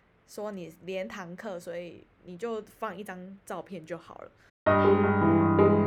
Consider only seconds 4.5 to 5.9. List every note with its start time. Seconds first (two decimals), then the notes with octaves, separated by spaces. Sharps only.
4.66 G2 D#5
4.85 G#3
5.03 G2
5.21 E3
5.40 G2
5.59 G#3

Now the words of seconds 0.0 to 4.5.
说你连堂课，所以你就放一张照片就好了。